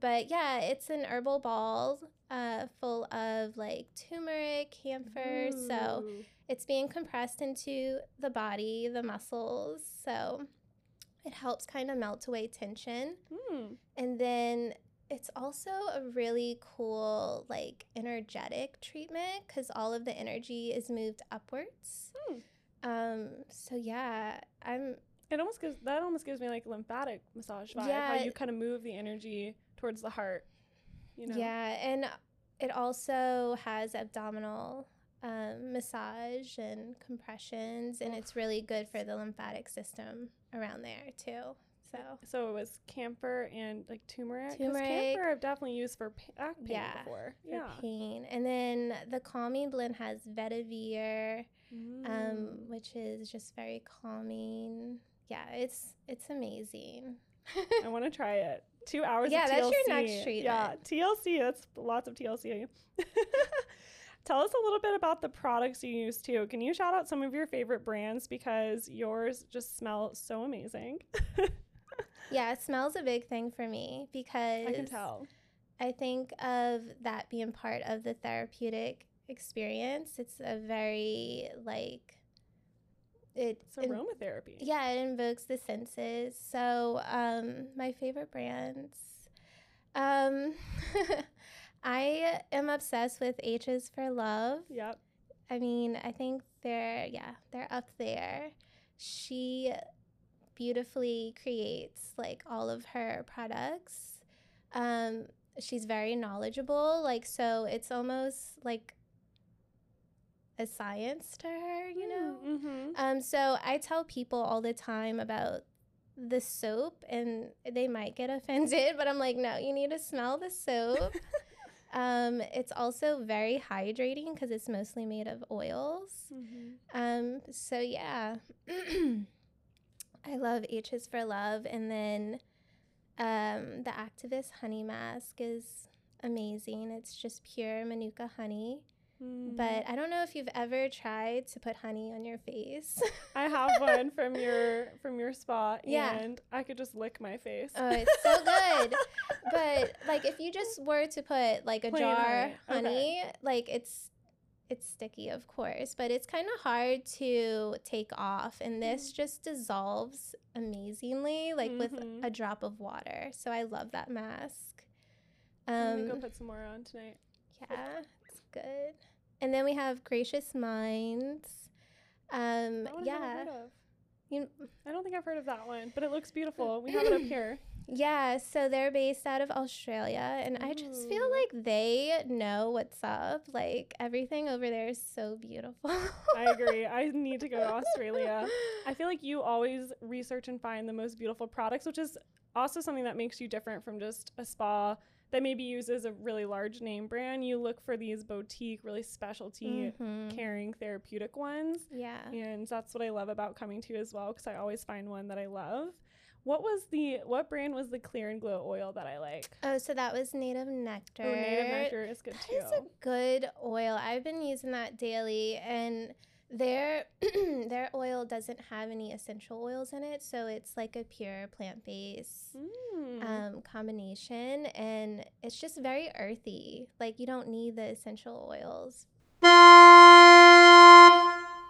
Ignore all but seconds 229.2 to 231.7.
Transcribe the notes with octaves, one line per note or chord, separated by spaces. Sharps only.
F4 C6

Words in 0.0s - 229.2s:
but yeah, it's an herbal ball uh, full of like turmeric, camphor. So it's being compressed into the body, the muscles. So it helps kind of melt away tension. Hmm. And then it's also a really cool, like, energetic treatment because all of the energy is moved upwards. Hmm. Um, so yeah, I'm It almost gives that almost gives me like lymphatic massage vibe. Yeah. How you kind of move the energy towards the heart. You know. yeah, and it also has abdominal um, massage and compressions, and it's really good for the lymphatic system around there too. So So it was camphor and like turmeric. Turmeric. Camphor I've definitely used for pa- back pain Yeah, before. for Yeah. pain, and then the calming blend has vetiver. Mm. um, which is just very calming. Yeah, it's it's amazing. I want to try it. Two hours. Yeah, of that's your next Yeah. TLC. That's lots of TLC. Tell us a little bit about the products you use too. Can you shout out some of your favorite brands because yours just smell so amazing. yeah, smell's a big thing for me because I can tell. I think of that being part of the therapeutic experience. It's a very like it. It's in- aromatherapy. yeah, it invokes the senses. So, um, my favorite brands. Um, I am obsessed with H's for Love. Yep. I mean, I think they're yeah, they're up there. She beautifully creates like all of her products. Um, she's very knowledgeable, like so it's almost like a science to her, you know. Mm-hmm. Um, so I tell people all the time about the soap, and they might get offended, but I'm like, no, you need to smell the soap. um, it's also very hydrating because it's mostly made of oils. mm-hmm. Um, so yeah, I love H's for Love, and then um, the Activist Honey Mask is amazing. It's just pure manuka honey. Mm. But I don't know if you've ever tried to put honey on your face. I have one from your from your spa, Yeah. and I could just lick my face. oh, it's so good. but like if you just were to put like a Plain jar honey. honey, like it's it's sticky of course, but it's kind of hard to take off and this Mm. just dissolves amazingly like Mhm. with a drop of water. So I love that mask. I'm gonna go Um put some more on tonight. Yeah, it's good. And then we have Gracious Minds. Um That one I haven't heard yeah. You I don't think I've heard of that one, but it looks beautiful. We have it up here. Yeah, so they're based out of Australia, and I just feel like they know what's up. Like everything over there is so beautiful. I agree. I need to go to Australia. I feel like you always research and find the most beautiful products, which is also something that makes you different from just a spa that maybe uses a really large name brand. You look for these boutique, really specialty Mhm. caring therapeutic ones. Yeah. And that's what I love about coming to you as well, because I always find one that I love. What was the what brand was the clear and glow oil that I like? Oh, so that was Native Nectar. Oh, native nectar is good That too. is a good oil. I've been using that daily, and their their oil doesn't have any essential oils in it, so it's like a pure plant based Mm. um, combination, and it's just very earthy. Like you don't need the essential oils.